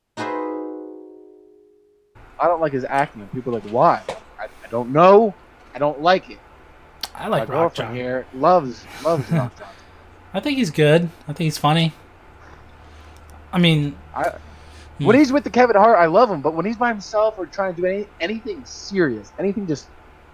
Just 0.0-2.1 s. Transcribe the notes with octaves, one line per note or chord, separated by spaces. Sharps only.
D#4 F#4 G#4 B4 C5 E5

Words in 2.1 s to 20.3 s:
I don't like his acting. People are like, why? I, I don't know. I don't like it. I like my Rock Johnson. Here loves loves Rock Johnson. I think he's good. I think he's funny. I mean, I, Hmm. when he's with the Kevin Hart, I love him. But when he's by himself or trying to do any, anything serious, anything just